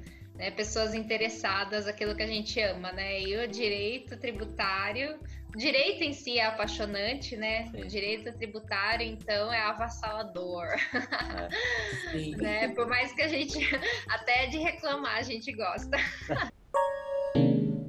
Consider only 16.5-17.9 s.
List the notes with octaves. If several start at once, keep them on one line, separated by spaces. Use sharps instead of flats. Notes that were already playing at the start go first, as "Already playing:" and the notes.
C#5 D5 A#5 G#6
C3 D#3 G#3 A#3 C#4 D4